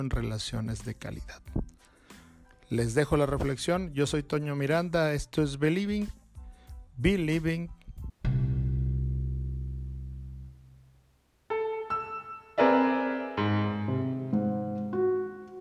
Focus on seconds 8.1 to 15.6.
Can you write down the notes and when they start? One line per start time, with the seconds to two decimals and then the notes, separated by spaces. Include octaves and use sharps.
8.24 C2 A#2
11.50 A4
11.90 E6
12.58 C4 G#4 A#4 B4 D5 E5
13.37 G#2
13.88 C3
14.33 G#2
14.93 F#4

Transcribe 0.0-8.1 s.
en relaciones de calidad. Les dejo la reflexión. Yo soy Toño Miranda. Esto es Believing, Believing